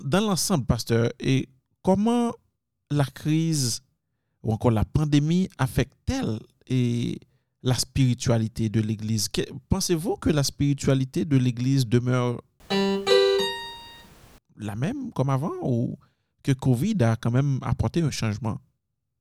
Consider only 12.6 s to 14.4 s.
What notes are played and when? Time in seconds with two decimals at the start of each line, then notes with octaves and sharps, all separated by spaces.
12.71 G3
13.07 G4 B4
13.39 A#5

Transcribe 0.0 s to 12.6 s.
dans l'ensemble, Pasteur, et comment la crise ou encore la pandémie affecte-t-elle et la spiritualité de l'Église? Pensez-vous que la spiritualité de l'Église demeure